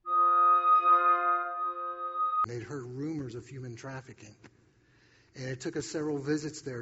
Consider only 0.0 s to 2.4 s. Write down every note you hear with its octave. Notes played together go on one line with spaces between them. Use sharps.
F4 C5 D#6
F4 C5
F4 C5 D#6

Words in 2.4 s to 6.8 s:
They'd heard rumors of human trafficking. And it took us several visits there